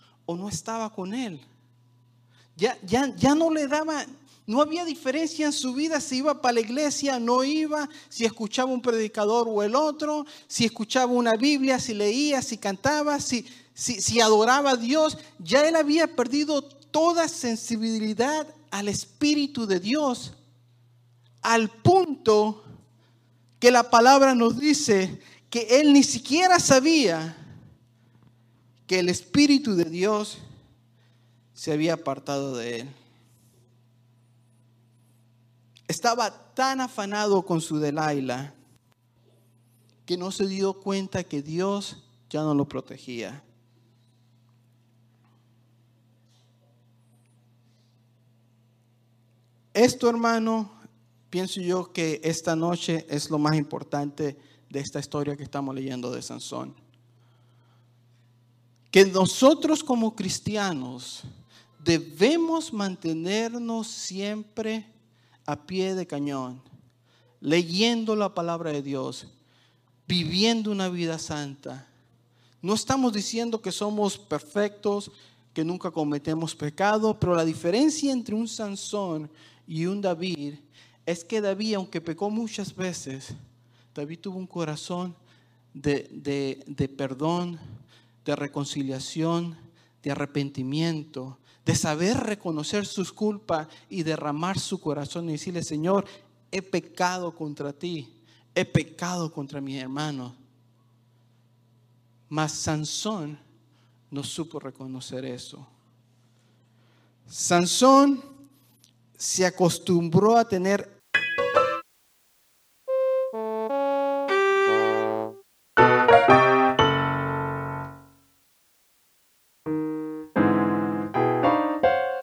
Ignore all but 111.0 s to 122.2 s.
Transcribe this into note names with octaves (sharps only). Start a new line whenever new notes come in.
G#6 B6 D#7 F#7
B4 C#5
B4 C5 D5 E6
C5
A3
C#4
G4
A2
B2 A4 F#6
A#4 C#5 F5
C3 D#5 G5 C#6 A6
F#1 A4 F#7
D#3
G#2 D3 E3 G#3 C4 C5
B2 E4 G#4 G5
D4 D#4 C5 F5 B5 C#6
C5 C#5 F5 F#5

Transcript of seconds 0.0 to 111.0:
o no estaba con él. Ya, ya, ya no le daba, no había diferencia en su vida si iba para la iglesia, no iba, si escuchaba un predicador o el otro, si escuchaba una Biblia, si leía, si cantaba, si, si, adoraba a Dios, ya él había perdido toda sensibilidad al Espíritu de Dios, al punto que la palabra nos dice que él ni siquiera sabía que el Espíritu de Dios se había apartado de él. Estaba tan afanado con su Delaila que no se dio cuenta que Dios ya no lo protegía. Esto, hermano, pienso yo que esta noche es lo más importante de esta historia que estamos leyendo de Sansón. Que nosotros como cristianos debemos mantenernos siempre a pie de cañón, leyendo la palabra de Dios, viviendo una vida santa. No estamos diciendo que somos perfectos, que nunca cometemos pecado, pero la diferencia entre un Sansón y un David es que David, aunque pecó muchas veces, David tuvo un corazón de, de perdón, de reconciliación, de arrepentimiento, de saber reconocer sus culpas y derramar su corazón y decirle, Señor, he pecado contra ti, he pecado contra mis hermanos. Mas Sansón no supo reconocer eso. Sansón se acostumbró a tener